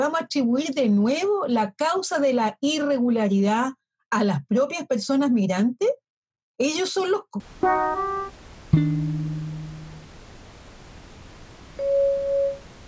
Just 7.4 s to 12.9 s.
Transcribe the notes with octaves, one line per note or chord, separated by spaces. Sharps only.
D#4 F#4
G4
D#3 D4
C#5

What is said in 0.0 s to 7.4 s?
vamos a atribuir de nuevo la causa de la irregularidad a las propias personas migrantes? Ellos son los